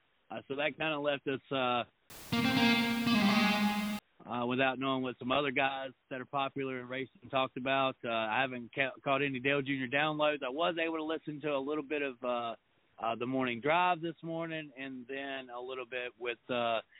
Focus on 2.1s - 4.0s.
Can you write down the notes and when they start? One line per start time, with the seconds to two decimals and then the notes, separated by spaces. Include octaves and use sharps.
2.33 A#3
2.45 C4
2.57 A#3
3.07 A#3
3.14 G#3
3.22 G3
3.29 G#3